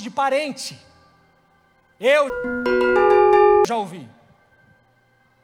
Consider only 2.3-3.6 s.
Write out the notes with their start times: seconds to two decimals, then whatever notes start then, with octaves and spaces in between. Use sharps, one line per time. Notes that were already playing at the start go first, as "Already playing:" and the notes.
Already playing: B4 B5
2.44 B3
2.66 F#4 B4 B5
2.81 B4 B5
2.89 F#4
2.96 G#4 G#5
3.10 F#4 G#4 G#5
3.33 F#4 G#4 G#5